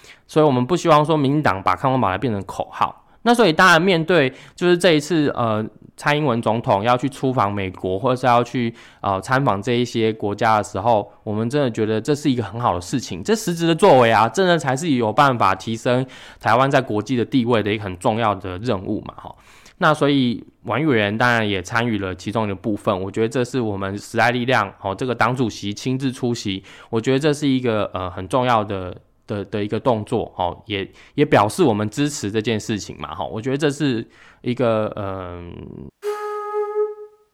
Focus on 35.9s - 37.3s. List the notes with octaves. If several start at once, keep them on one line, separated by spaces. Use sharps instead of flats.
G#4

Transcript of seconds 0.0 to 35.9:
所以我们不希望说民进党把抗风宝来变成口号。那所以当然面对就是这一次呃。蔡英文总统要去出访美国，或者是要去呃参访这一些国家的时候，我们真的觉得这是一个很好的事情。这实质的作为啊，真的才是有办法提升台湾在国际的地位的一个很重要的任务嘛，哈。那所以王委员当然也参与了其中的部分。我觉得这是我们时代力量哦，这个党主席亲自出席，我觉得这是一个呃很重要的。的的一个动作，哦，也也表示我们支持这件事情嘛，哈，我觉得这是一个嗯